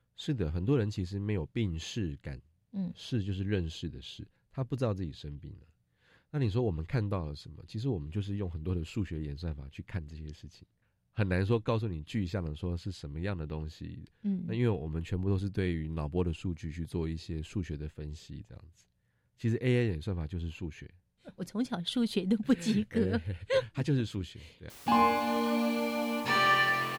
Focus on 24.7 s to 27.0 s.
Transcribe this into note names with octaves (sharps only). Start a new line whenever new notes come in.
A#3 D4 G#5 C6
C3 A3 G4 D5 A6